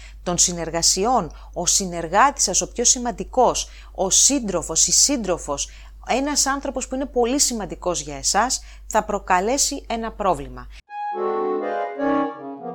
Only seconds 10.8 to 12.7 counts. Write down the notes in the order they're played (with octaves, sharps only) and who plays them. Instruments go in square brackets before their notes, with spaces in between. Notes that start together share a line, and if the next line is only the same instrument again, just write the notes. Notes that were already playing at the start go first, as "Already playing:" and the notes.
[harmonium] G#5
G#3 C4 D4 F#4 A4
G#4 B4 C5 D5 D#5 F5
D#3 C#4 C#5 D5
C#3
F3 A#3 B3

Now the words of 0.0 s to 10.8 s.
των συνεργασιών, ο συνεργάτης σας, ο πιο σημαντικός, ο σύντροφος, η σύντροφος, ένας άνθρωπος που είναι πολύ σημαντικός για εσάς θα προκαλέσει ένα πρόβλημα.